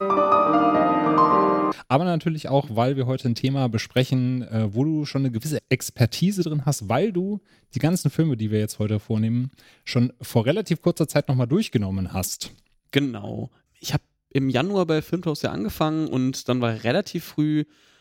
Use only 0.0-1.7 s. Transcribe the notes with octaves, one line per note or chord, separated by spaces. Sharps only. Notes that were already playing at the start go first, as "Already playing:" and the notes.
Already playing: G3 D#6
D6
D4
D#6
D#3
F5
F2 D#5
D#3 D6
C6
G3